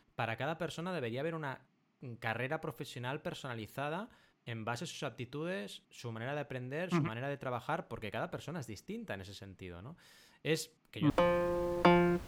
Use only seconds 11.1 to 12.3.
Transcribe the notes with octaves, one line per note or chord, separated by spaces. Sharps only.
F3
F3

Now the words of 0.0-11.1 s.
para cada persona debería haber una carrera profesional personalizada en base a sus aptitudes, su manera de aprender, su manera de trabajar, porque cada persona es distinta en ese sentido, ¿no? Es que yo mm.